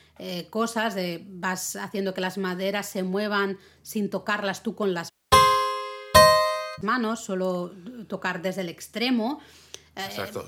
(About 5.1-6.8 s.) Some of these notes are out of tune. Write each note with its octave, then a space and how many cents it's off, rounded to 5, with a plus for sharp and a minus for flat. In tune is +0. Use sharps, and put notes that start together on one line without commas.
G#4 +0 C5 +0
C5 -10 D#5 +0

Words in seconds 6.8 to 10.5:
manos, solo tocar desde el extremo. Eh, Exacto.